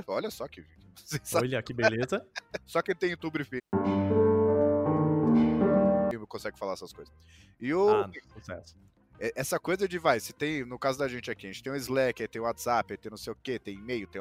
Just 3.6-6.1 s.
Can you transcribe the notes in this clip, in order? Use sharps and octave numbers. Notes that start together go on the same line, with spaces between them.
G2
A3
D4
D#3
D#2
G3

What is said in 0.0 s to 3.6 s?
Olha só que. Olha que beleza. só quem tem YouTube